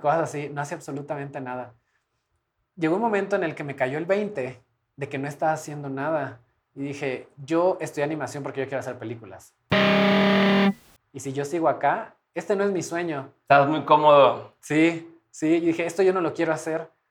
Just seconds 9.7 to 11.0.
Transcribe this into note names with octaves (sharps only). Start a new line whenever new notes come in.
G3 D#5